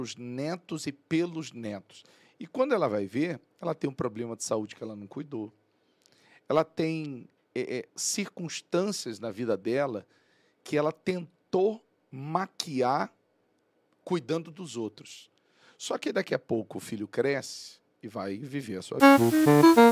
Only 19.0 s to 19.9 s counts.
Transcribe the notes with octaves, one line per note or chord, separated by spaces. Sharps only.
C#4
A#2
D#4
D3
E4
A#3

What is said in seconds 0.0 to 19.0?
os netos e pelos netos. E quando ela vai ver, ela tem um problema de saúde que ela não cuidou. Ela tem é, é, circunstâncias na vida dela que ela tentou maquiar cuidando dos outros. Só que daqui a pouco o filho cresce e vai viver a sua